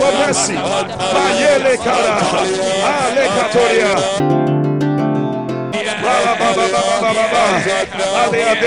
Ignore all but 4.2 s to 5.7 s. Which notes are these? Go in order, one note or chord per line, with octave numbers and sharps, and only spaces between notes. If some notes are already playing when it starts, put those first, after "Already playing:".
Already playing: D3 C4 D4 F4 G4
F3 A3
D3
G3
D3 D4 G4
F3 A3
C3
A3
C3 F4 A4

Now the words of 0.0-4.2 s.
for mercy. Mayele kara. Ale katoria.